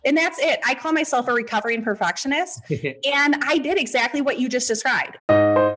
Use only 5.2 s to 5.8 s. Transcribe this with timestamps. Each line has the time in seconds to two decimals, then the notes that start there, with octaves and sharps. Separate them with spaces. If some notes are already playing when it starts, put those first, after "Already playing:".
5.29 G#2 D#5
5.56 C5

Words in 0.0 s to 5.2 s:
And that's it. I call myself a recovering perfectionist. and I did exactly what you just described.